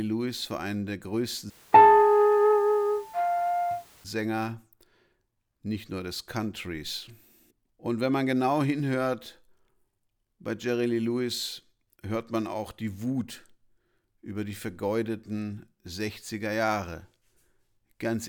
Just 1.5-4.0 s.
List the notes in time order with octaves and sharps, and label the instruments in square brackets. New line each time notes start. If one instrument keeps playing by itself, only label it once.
[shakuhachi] G#4 [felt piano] A5
[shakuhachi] F5